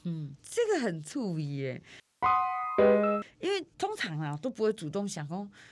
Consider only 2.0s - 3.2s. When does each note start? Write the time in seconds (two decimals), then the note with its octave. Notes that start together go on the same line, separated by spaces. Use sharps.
2.23 F#5 B5 C6 D#6
2.78 G#3 G4 B4
3.03 E6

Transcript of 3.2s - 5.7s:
因为通常啊都不会主动想说